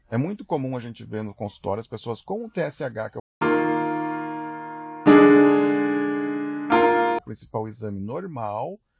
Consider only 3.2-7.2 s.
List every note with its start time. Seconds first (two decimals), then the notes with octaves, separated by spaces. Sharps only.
3.41 D#3 A#3 F4
5.06 D3 G#3 D4 G#4
6.70 A#3 F4 A#4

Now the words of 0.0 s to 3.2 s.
É muito comum a gente ver no consultório as pessoas com o TSH, que é